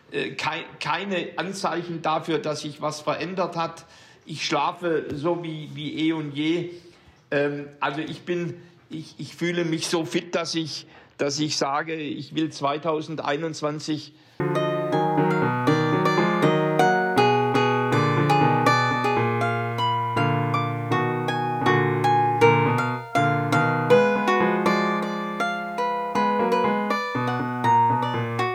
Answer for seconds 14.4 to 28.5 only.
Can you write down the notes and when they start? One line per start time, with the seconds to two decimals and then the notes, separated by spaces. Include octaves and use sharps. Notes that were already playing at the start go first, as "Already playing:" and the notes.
Already playing: D3 F3 F#4
14.55 D#5
14.92 D#3 F#3 G#5
15.17 D#3 F#3
15.30 F5
15.42 B2
15.67 B2 D#3 D5
15.92 D#3 F#3
16.05 D5
16.17 F3 G#3
16.42 D#3 F#3 D#5
16.79 F#3 A#3 F#5
17.16 B2 G#4
17.54 B2 G#4
17.92 A#2 D3 D5
18.16 D3 F3
18.30 G#4
18.41 B2 D#3
18.66 B2 D5
18.91 B2
19.04 G#4
19.17 A#2
19.41 F5
19.78 B5
20.16 A#2 D3 F5
20.54 D6
20.91 B2 D#3 F#4
21.28 G#5
21.61 B2
21.66 A#2 D3 F#4
22.04 G#5
22.41 A#2 D3 A#4
22.66 B2
22.78 F5
23.15 A#2 D3 F5
23.52 B2 D#3 F5
23.90 G#3 B3 B4
24.15 G#3 B3
24.28 F#4
24.40 F3 G#3
24.66 F3 G#3 D5
25.02 D5
25.40 F5
25.78 B4
26.15 G#3 B3 B4
26.39 F#3 A#3
26.52 B4
26.64 G#3 B3
26.90 D5
27.15 B2
27.27 F#5
27.40 B2
27.64 A#2 A#5
27.90 B2
28.02 D5
28.14 A#2
28.39 F#4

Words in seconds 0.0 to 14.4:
kei keine Anzeichen dafür, dass sich was verändert hat. Ich schlafe so wie, wie eh und je. Ähm, also ich bin, ich, ich fühle mich so fit, dass ich, dass ich sage, ich will 2021